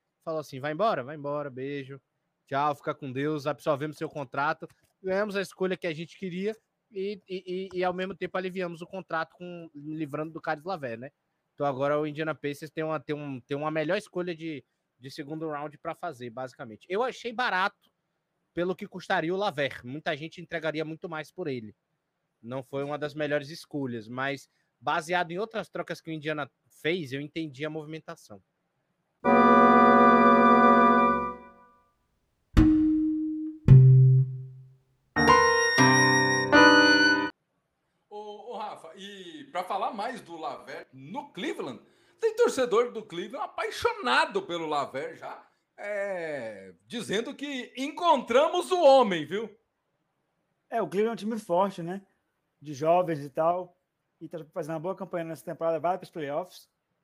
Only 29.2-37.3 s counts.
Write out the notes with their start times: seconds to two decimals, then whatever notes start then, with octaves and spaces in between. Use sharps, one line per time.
29.25 C#2 F#3 A#3 B3 B4 D6
32.57 D#4
33.68 C3
35.16 D#2 D3 A#6
35.27 A#4 B4 C6
35.78 G2 C3
36.53 D4 D#4 B4 F#6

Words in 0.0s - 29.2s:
falou assim: vai embora, vai embora, beijo, tchau, fica com Deus, absorvemos seu contrato, ganhamos a escolha que a gente queria, e, e, e, ao mesmo tempo aliviamos o contrato com livrando do Caris Lavé, né? Então agora o Indiana Pacers tem uma, tem um, tem uma melhor escolha de, de segundo round para fazer, basicamente. Eu achei barato pelo que custaria o Laver. Muita gente entregaria muito mais por ele. Não foi uma das melhores escolhas, mas baseado em outras trocas que o Indiana fez, eu entendi a movimentação.